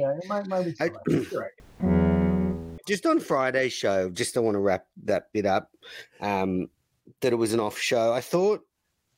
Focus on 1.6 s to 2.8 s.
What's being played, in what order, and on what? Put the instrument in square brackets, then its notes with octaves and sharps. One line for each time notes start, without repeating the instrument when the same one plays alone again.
[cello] E2 [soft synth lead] F#3